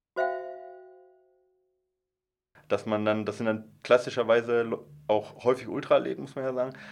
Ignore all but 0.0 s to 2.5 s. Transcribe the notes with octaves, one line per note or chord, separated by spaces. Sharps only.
F#4 C5 E5 F5 G5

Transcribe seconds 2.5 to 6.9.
Dass man dann, das sind dann klassischerweise auch häufig Ultraathleten, muss man ja sagen,